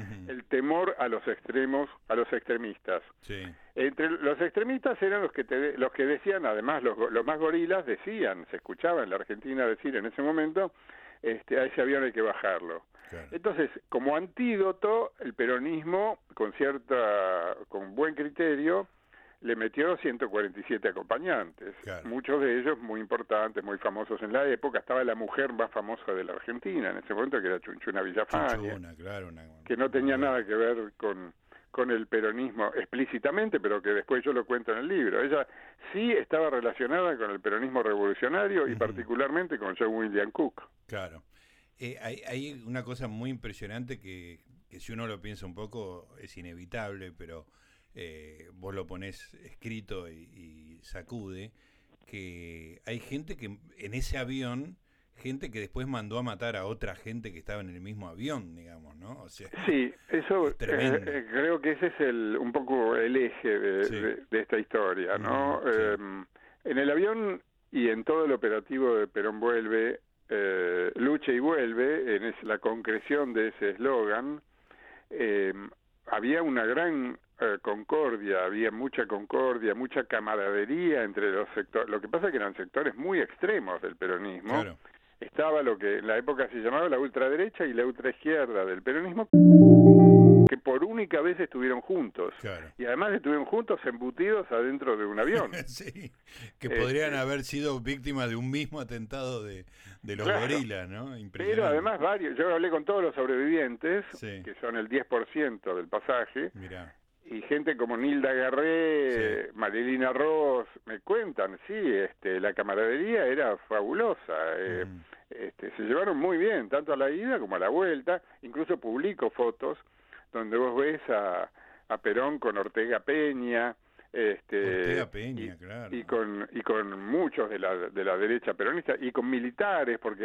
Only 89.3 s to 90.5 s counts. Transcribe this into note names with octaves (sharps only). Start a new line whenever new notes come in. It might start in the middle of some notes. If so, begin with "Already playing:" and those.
F3 D4
D#4
A#2 G4
F4
F3 G4
G4
A#2
F4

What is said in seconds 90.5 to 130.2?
que por única vez estuvieron juntos. Y además estuvieron juntos embutidos adentro de un avión. sí, que podrían este, haber sido víctimas de un mismo atentado de, de los gorilas, ¿no? Pero además varios, yo hablé con todos los sobrevivientes, que son el 10% del pasaje. Mirá y gente como Nilda Garré, Marilina Ross, me cuentan, sí, este, la camaradería era fabulosa, eh, este, se llevaron muy bien, tanto a la ida como a la vuelta, incluso publico fotos donde vos ves a, a Perón con Ortega Peña, este, Ortega Peña, claro. y con y con muchos de la de la derecha peronista y con militares, porque